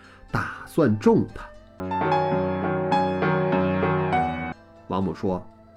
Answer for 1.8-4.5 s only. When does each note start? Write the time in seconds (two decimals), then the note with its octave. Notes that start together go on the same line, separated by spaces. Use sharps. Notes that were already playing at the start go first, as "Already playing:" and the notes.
Already playing: F#2
1.91 A5
2.01 D#3 F#3
2.12 G#5
2.32 F#2
2.62 D#3 F#3
2.91 F#2 G#5
3.22 D#3 F#3
3.52 F#2
3.82 D#3 F#3
4.12 E2 F#5